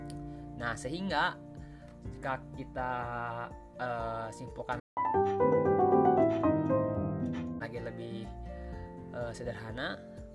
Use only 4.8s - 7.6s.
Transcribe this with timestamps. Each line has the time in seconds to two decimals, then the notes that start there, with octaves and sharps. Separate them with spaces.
4.97 B5
5.05 A5
5.14 G2 G4 G5
5.40 D#3 A3 C4 B4 B5
5.52 B4 B5
5.65 G2 G4 G5
5.79 F#4 F#5
5.91 D#3 A3 C4 G4 G5
6.05 F#4 F#5
6.17 A1 E4 E5
6.43 G2 D#3 D#4 D#5
6.69 A1 C5
6.96 G2 D#3
7.21 E2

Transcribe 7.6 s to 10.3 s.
lagi lebih uh, sederhana,